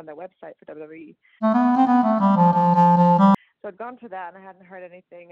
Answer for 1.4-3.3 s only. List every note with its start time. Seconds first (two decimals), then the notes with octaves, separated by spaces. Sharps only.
1.42 A3
1.54 B3
1.77 C4
1.87 B3
2.03 A3
2.20 G3
2.36 F3
2.53 F3
2.74 F3
2.97 F3
3.19 G3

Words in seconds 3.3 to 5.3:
So I'd gone to that and I hadn't heard anything.